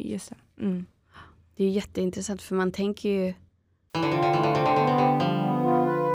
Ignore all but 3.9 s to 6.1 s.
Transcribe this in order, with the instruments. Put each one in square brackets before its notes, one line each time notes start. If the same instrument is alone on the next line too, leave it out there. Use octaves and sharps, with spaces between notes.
[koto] E3
D3
[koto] C3 [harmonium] F4
[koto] D3
[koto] E3 [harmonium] A3
[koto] D3
[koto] C3 [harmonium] C5
[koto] D3
[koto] D3 [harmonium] B3
[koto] C3
[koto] D3 [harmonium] G4
[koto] F3 [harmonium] G3
[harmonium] B3
F4
B4